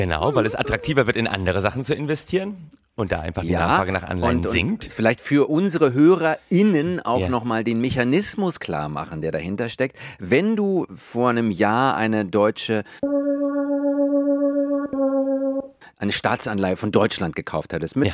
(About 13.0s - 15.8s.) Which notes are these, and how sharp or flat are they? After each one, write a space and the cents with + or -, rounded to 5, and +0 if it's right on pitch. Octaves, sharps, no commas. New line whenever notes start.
C#4 +35
C#4 -40